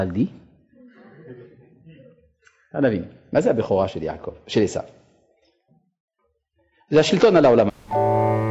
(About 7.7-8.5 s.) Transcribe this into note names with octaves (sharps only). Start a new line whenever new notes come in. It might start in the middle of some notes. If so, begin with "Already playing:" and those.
A2 G4 D5 F#5 A5